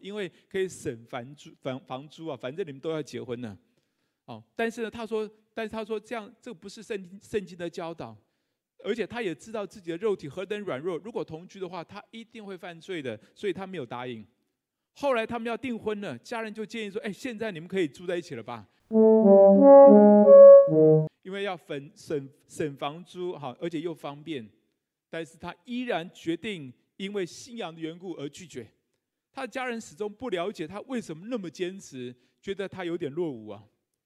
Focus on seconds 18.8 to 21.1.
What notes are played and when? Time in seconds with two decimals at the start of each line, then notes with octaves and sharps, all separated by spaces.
18.93 A3
19.23 G3
19.58 C#4
19.87 G#3
20.25 C#5
20.70 D#3